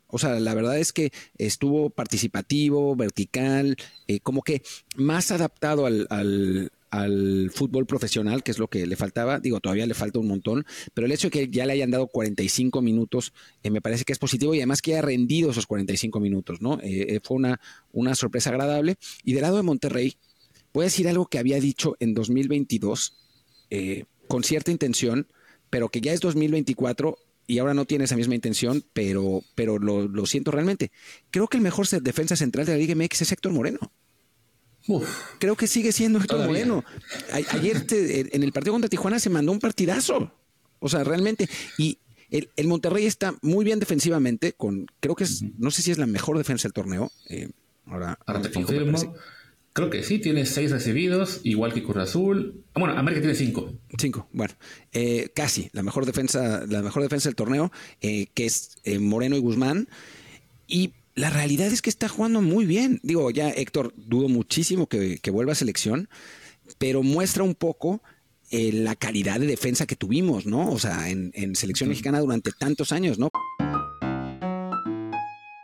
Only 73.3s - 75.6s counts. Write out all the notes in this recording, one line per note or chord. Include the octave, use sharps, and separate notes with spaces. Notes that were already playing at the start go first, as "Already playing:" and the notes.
C6
D2
D#6
C2
F#3
E6
A2
G#5